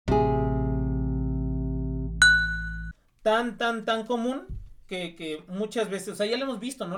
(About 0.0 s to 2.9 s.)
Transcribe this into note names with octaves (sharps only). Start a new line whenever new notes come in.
A1 C3 G#4
F#6